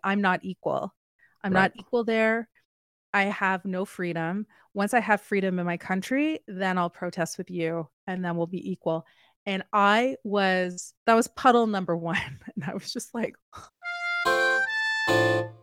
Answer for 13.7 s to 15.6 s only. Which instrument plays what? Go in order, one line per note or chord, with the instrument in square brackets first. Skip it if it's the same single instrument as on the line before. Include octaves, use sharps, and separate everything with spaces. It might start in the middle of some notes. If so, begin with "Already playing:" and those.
[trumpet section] F5
[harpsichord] A3 F4 C5 [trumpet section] G5
[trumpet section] A5
[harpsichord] A2 F3 D4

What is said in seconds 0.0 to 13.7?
I'm not equal. I'm Right. not equal there. I have no freedom. Once I have freedom in my country, then I'll protest with you and then we'll be equal and I was that was puddle number one, and I was just like,